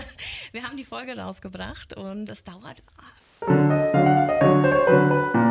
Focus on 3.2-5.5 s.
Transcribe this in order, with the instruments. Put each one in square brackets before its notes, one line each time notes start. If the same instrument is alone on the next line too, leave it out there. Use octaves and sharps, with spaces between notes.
[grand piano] A#4
D3 F#3 A4
D#5
D3 F#3 F5
F#5
F5
D#5
D3 F#3 C#5
C5
C#5
C5
D3 F#3 B4
B4
A#2